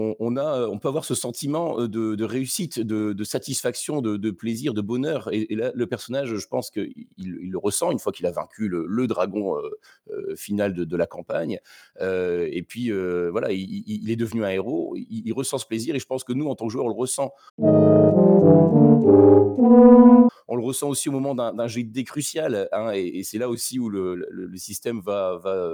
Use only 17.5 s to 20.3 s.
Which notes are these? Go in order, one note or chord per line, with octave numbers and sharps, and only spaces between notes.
G#2 D#3 F#3 A3 D#5
F3 G3
G2 D3 E3
D3 A3 A#3
G#2 D4 G4 G#4
A#3 B3